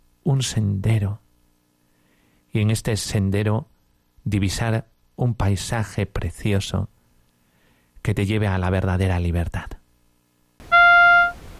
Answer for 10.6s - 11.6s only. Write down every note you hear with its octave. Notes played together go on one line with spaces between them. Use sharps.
F5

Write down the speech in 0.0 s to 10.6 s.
un sendero y en este sendero divisar un paisaje precioso que te lleve a la verdadera libertad.